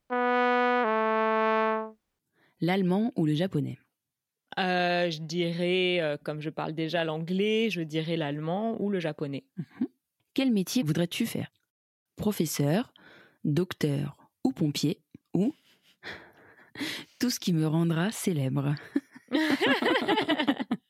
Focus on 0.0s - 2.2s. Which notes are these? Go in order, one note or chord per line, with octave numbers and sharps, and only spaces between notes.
B3
A3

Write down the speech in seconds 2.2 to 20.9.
l'allemand ou le japonais? Euh, je dirais, euh, comme je parle déjà l'anglais, je dirais l'allemand ou le japonais. Quel métier voudrais-tu faire? Professeur, docteur ou pompier ou tout ce qui me rendra célèbre?